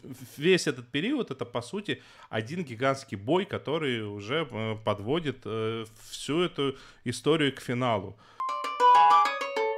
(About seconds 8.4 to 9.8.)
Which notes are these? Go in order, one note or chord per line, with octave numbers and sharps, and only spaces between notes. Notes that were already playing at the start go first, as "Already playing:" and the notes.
Already playing: C6
D5
D5
B4
G#4 C#6
D5 D6
C#5 D#6
C#5
A4